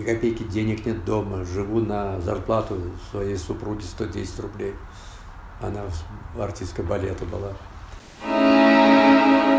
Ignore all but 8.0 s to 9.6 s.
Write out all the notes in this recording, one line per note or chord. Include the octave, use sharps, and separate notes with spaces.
A3 C#4 D#4 E4 G#4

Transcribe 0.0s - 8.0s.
копейки денег нет дома, живу на зарплату своей супруги 110 рублей. Она в артистской балета была.